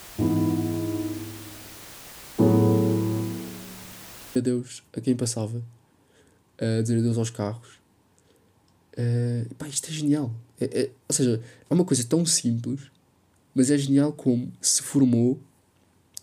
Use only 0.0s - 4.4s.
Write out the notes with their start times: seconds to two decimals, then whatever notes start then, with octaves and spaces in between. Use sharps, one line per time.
0.18 G#2 E3 B3 E4
2.38 A2 F#3 B3 E4 G#4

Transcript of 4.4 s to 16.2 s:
adeus a quem passava, a dizer adeus aos carros. Uh, pá, isto é genial. É, é, ou seja, é uma coisa tão simples mas é genial como se formou